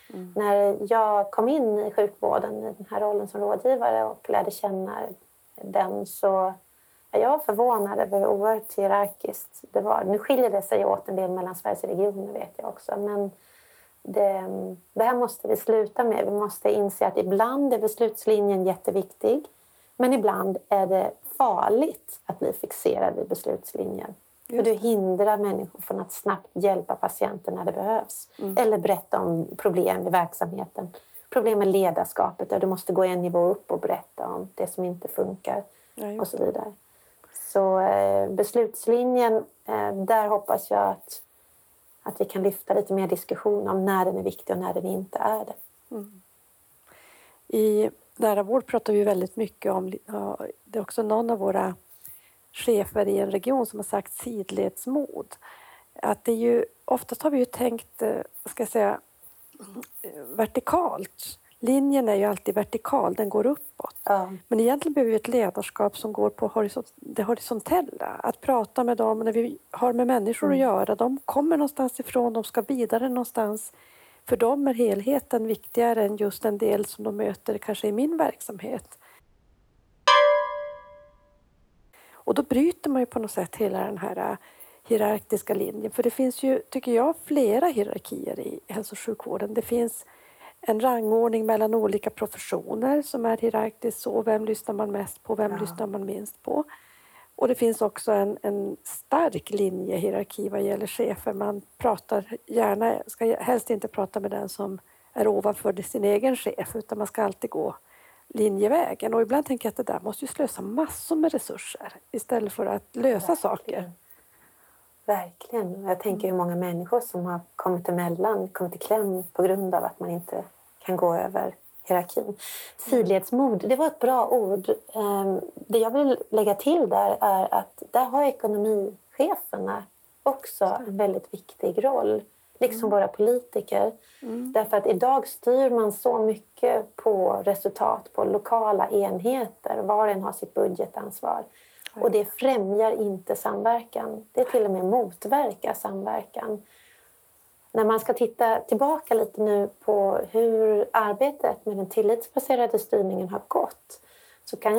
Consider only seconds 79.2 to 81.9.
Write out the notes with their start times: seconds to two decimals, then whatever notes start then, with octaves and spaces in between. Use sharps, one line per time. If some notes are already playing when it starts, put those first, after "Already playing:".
80.07 C5 D5 B5 C6 G#6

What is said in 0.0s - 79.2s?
Mm. När jag kom in i sjukvården i den här rollen som rådgivare och lärde känna den så är jag förvånad över hur oerhört hierarkiskt det var. Nu skiljer det sig åt en del mellan Sveriges regioner vet jag också. Men det, det här måste vi sluta med. Vi måste inse att ibland är beslutslinjen jätteviktig. Men ibland är det farligt att bli fixerad vid beslutslinjen. För du hindrar människor från att snabbt hjälpa patienten när det behövs. Mm. Eller berätta om problem i verksamheten. Problem med ledarskapet där du måste gå en nivå upp och berätta om det som inte funkar. Ja, och så vidare. Så eh, beslutslinjen, eh, där hoppas jag att, att vi kan lyfta lite mer diskussion om när den är viktig och när den inte är det. Mm. I nära vård pratar vi väldigt mycket om, det är också någon av våra chefer i en region som har sagt sidledsmod. Att det är ju, oftast har vi ju tänkt, eh, ska jag säga, vertikalt. Linjen är ju alltid vertikal, den går uppåt. Ja. Men egentligen behöver vi ett ledarskap som går på horisont, det horisontella. Att prata med dem när vi har med människor mm. att göra. De kommer någonstans ifrån, de ska vidare någonstans. För dem är helheten viktigare än just en del som de möter kanske i min verksamhet.